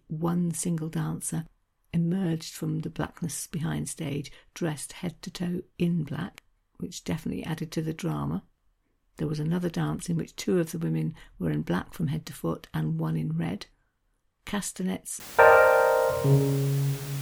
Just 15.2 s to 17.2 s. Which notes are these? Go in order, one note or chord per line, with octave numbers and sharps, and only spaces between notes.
A#4 C5 D5 D#5 G5 A5
C#3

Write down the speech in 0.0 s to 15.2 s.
one single dancer emerged from the blackness behind stage, dressed head to toe in black, which definitely added to the drama. There was another dance in which two of the women were in black from head to foot and one in red. Castanets